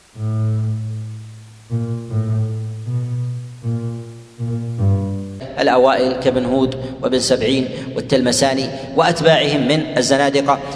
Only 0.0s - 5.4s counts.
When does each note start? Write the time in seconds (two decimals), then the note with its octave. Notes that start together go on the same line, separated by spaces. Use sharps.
0.16 A2
1.70 A#2
2.09 A2
2.86 B2
3.63 A#2
4.39 A#2
4.78 G2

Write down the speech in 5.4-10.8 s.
الأوائل كابن هود وابن سبعين والتلمساني وأتباعهم من الزنادقة